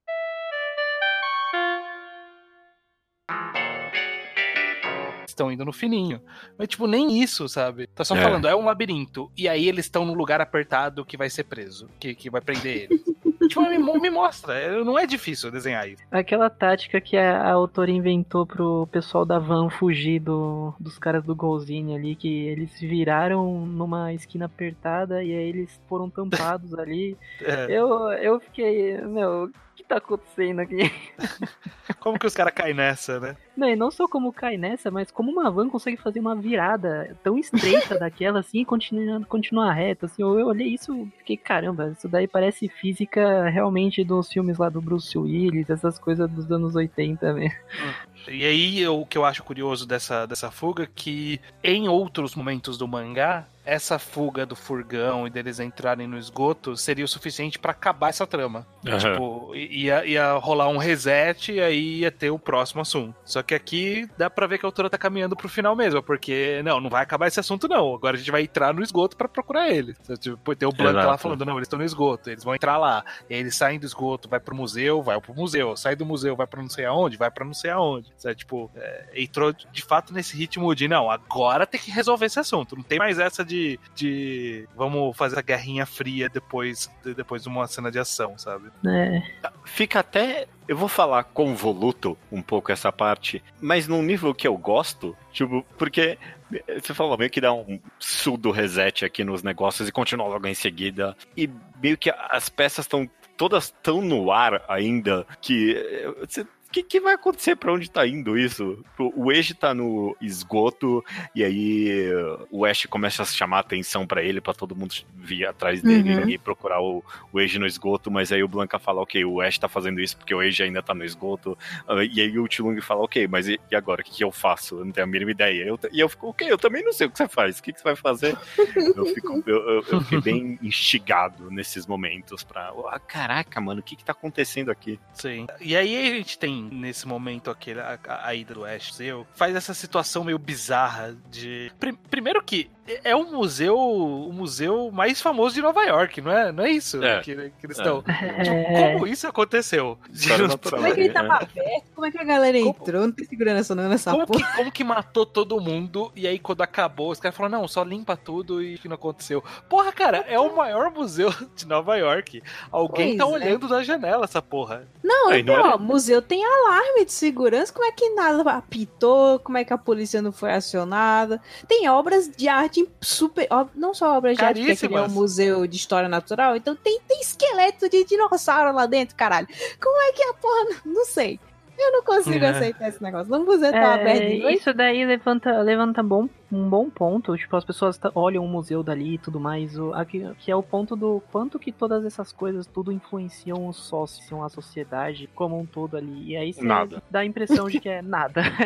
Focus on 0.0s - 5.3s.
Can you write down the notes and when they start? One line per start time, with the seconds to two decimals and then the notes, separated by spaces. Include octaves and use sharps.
0.08 E5
0.52 D5
0.78 D5
1.01 G5
1.22 C#6
1.53 F4
3.29 E3 F3 G#3
3.54 D#2 A#2 A4 C5 C#5 F#5
3.93 F#4 G#4 C#5 D5 F#5
4.37 G4 A#4 C#5 D5 E5 F5
4.56 D4 F#4 G4 A#4 B4 E5
4.83 B1 F#2 C#3 F3 C#5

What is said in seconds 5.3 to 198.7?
estão indo no fininho. Mas, tipo, nem isso, sabe? Tá só é. falando, é um labirinto. E aí eles estão no lugar apertado que vai ser preso, que, que vai prender eles. tipo, me, me, mostra. É, não é difícil desenhar isso. Aquela tática que a, a autora inventou pro pessoal da van fugir do, dos caras do Golzine ali, que eles viraram numa esquina apertada e aí eles foram tampados ali. É. Eu, eu fiquei, meu, que tá acontecendo aqui? como que os caras caem nessa, né? Não, e não só como cai nessa, mas como uma van consegue fazer uma virada tão estreita daquela assim e continuar, continuar reta. Assim, eu, eu olhei isso e fiquei, caramba, isso daí parece física realmente dos filmes lá do Bruce Willis, essas coisas dos anos 80 mesmo. E aí, o que eu acho curioso dessa, dessa fuga, que em outros momentos do mangá, essa fuga do furgão e deles entrarem no esgoto seria o suficiente para acabar essa trama. Uhum. Tipo, ia, ia rolar um reset e aí ia ter o próximo assunto. Só que aqui dá pra ver que a autora tá caminhando pro final mesmo, porque não, não vai acabar esse assunto não. Agora a gente vai entrar no esgoto para procurar ele. Tipo, tem o Blanco lá falando, não, eles estão no esgoto, eles vão entrar lá. E eles saem do esgoto, vai pro museu, vai pro museu. Sai do museu, vai pra não sei aonde, vai pra não sei aonde. Sabe? Tipo, é, entrou de fato nesse ritmo de, não, agora tem que resolver esse assunto. Não tem mais essa de de, de vamos fazer a guerrinha fria depois de, depois de uma cena de ação, sabe? É. Fica até eu vou falar convoluto um pouco essa parte, mas num nível que eu gosto, tipo, porque você falou meio que dá um sudo reset aqui nos negócios e continua logo em seguida. E meio que as peças estão todas tão no ar ainda que você que, que vai acontecer? Pra onde tá indo isso? O Age tá no esgoto e aí o Ash começa a chamar atenção para ele, para todo mundo vir atrás dele uhum. e procurar o, o Age no esgoto, mas aí o Blanca fala, ok, o Ash tá fazendo isso porque o Age ainda tá no esgoto. Uh, e aí o Tilung fala, ok, mas e, e agora? O que, que, eu faço? Eu não tenho a mínima ideia. Eu, e eu fico, ok, eu também não sei o que você faz. O que, que você vai fazer? eu, fico, eu, eu, eu fiquei bem instigado nesses momentos pra. Oh, caraca, mano, o que, que tá acontecendo aqui? Sim. E aí a gente tem nesse momento aquele, a, a do Ash seu, faz essa situação meio bizarra de. primeiro que é o museu o museu mais famoso de Nova York, não é? Não é isso é. Que, que, eles estão. É. Tipo, como isso aconteceu? Como é que ele tava é. aberto? Como é que a galera entrou? Como, não tem segurança não nessa como porra. Que, como que matou todo mundo e aí quando acabou, os caras falaram, não, só limpa tudo e que não aconteceu. Porra, cara, é o maior museu de Nova York. Alguém tá pois tá é. olhando da janela essa porra. Não, aí, então, não ó, museu tem alarme de segurança, como é que nada apitou, como é que a polícia não foi acionada. Tem obras de arte arte super. Não só obras de arte, que é um museu de história natural, então tem, tem esqueleto de dinossauro lá dentro, caralho. Como é que a porra. Não sei. Eu não consigo é. aceitar esse negócio. Não museu tá é, aberto. Isso daí levanta, levanta bom, um bom ponto. Tipo, as pessoas olham o museu dali e tudo mais. O, aqui, que é o ponto do quanto que todas essas coisas tudo influenciam os sócios, a sociedade como um todo ali. E aí você Nada. dá a impressão de que é nada.